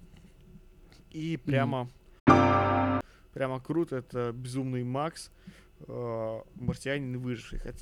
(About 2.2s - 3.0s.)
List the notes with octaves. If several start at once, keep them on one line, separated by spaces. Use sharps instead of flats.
G1 C3 F4 G5 D6